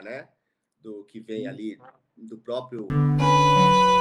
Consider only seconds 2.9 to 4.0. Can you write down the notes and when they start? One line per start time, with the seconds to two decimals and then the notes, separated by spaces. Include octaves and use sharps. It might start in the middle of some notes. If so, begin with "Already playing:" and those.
Already playing: D3 B3
3.20 C#4 B4
3.56 F#3